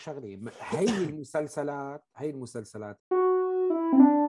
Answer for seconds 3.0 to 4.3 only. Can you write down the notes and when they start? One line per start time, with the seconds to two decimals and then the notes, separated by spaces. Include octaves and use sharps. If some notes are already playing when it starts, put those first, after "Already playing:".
3.11 F#4
3.70 E4
3.93 C4
4.00 D4